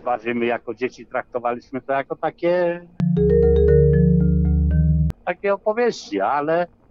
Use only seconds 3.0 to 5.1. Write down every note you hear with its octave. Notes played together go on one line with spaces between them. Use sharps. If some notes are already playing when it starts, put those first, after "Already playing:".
Already playing: D3 F3
D2 G#4
A#4
D2 A#4
G#4
D3 A#4
F3
D2
D2
D#3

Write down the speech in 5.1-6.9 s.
takie opowieści, ale,